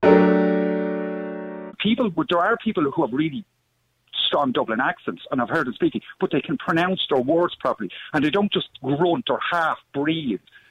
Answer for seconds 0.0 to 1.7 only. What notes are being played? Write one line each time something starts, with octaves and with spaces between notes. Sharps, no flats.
F#3 A3 D4 G4 A#4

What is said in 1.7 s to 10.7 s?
People, there are people who have really strong Dublin accents, and I've heard them speaking, but they can pronounce their words properly, and they don't just grunt or half breathe.